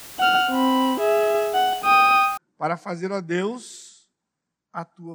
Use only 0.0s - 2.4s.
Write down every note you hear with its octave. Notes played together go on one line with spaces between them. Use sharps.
F#5 F6
C4 B5
G#4 E5
F#5
G5 D#6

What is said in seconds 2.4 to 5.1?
para fazer a Deus a tua